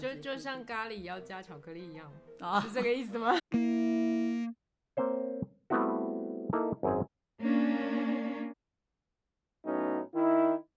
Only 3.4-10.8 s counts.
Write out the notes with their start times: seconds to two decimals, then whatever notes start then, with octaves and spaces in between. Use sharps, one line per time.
3.54 A#3 E4
4.97 A#3 C4 C5 C#5
5.70 G3 A3 B3 C4 E4 F#4
6.53 A#3 D#4 E4 A4
6.83 G#1 F#2 C4 G#4
7.41 A#3 C#4 D4
9.66 A2 F#3 B3 C#4 D#4
10.15 D#3 D#4 E4